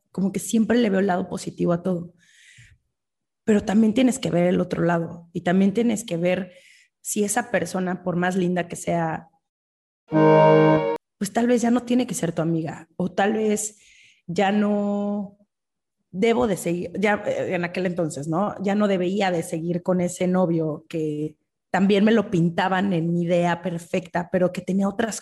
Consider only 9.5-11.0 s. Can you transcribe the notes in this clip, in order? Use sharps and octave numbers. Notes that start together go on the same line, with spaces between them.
D#3 G#3 D#4 A#4 C#5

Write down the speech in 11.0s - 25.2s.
pues tal vez ya no tiene que ser tu amiga o tal vez ya no debo de seguir, ya eh, en aquel entonces, ¿no? Ya no debía de seguir con ese novio que también me lo pintaban en mi idea perfecta, pero que tenía otras